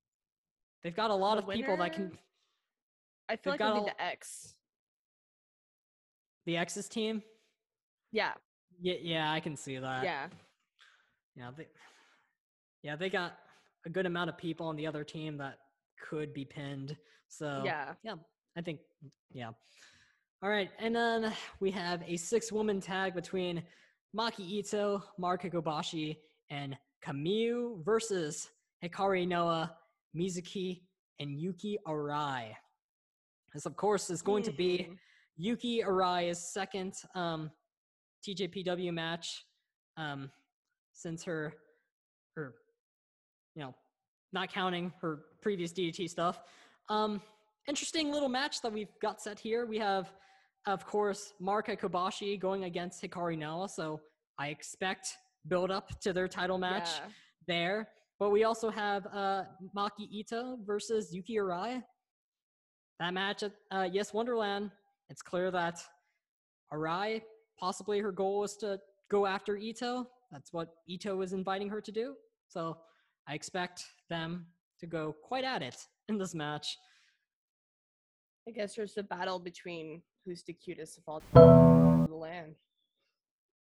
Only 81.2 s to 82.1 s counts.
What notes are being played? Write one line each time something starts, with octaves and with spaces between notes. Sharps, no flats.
E2 C3 B4 E5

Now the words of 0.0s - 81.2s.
they've got a lot The of people that can. I feel like got it'll be the X. The X's team. Yeah. Yeah, yeah, I can see that. yeah. Yeah, they, yeah, they got a good amount of people on the other team that could be pinned. So Yeah. yeah, I think yeah. All right, and then we have a six-woman tag between Maki Ito, Marika Kobashi, and Kamiyu versus Hikari Noah, Mizuki, and Yuki Arai. This, of course, is going to be Mhm. Yuki Arai's second um, TJPW match um, since her, her, you know, not counting her previous DDT stuff. Um, interesting little match that we've got set here. We have, of course, Marika Kobashi going against Hikari Noah, so I expect build up to their title match Yeah. there. But we also have uh, Maki Ito versus Yuki Arai. That match at uh, Yes Wonderland, it's clear that Arai, possibly her goal is to go after Ito. That's what Ito is inviting her to do. So I expect them to go quite at it in this match. I guess there's the battle between who's the cutest of all